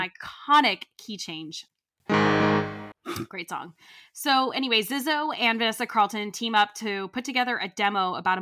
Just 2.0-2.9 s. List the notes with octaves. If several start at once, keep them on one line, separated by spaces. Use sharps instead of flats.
G#2 D#3 G#3
G#1
D#3 G#3